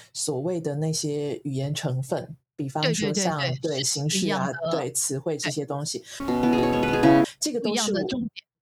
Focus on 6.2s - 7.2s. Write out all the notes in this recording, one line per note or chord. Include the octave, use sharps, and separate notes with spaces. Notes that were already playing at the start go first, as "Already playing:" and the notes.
Already playing: C#4
B2
B3 E4
G#4
B2 C#5
G#3 C#5
B4
B3
G#4
C#3 E4